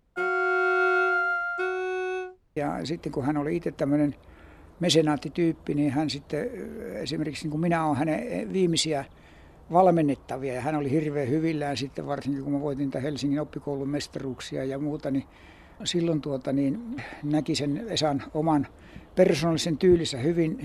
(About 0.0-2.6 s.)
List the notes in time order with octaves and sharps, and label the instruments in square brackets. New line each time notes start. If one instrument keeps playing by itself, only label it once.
[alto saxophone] F#4 [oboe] F5
[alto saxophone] F#4